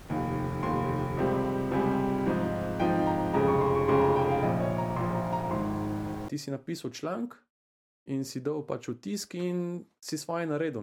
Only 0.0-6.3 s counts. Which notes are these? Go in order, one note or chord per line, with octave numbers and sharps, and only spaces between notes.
F1 D#2 D#3
F1 D#2 D#3 C6
C#2 C3 G3 C4
C#2 C3 G3 C4 G#5
G#2 F3 C4 D#4
G#2 F3 C4 D#4 G5
A#5
F1 F2 C#3 G#3 A#5
C#6
C6
C#6
F1 F2 C#3 G#3 C6
A#5
G5
F5
A#1 A#2 F3 D#5
C#5
A#5
A#1 A#2 F3 C6
A#5
A#5
G#1 G#2 D#3 C6
D#3